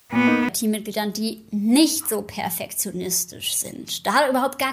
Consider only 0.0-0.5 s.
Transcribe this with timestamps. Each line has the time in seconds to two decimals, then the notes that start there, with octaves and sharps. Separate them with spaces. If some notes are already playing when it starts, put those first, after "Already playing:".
0.12 A#2 B3
0.27 A#3 D#4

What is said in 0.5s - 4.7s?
Teammitgliedern, die nicht so perfektionistisch sind. Da hat er überhaupt gar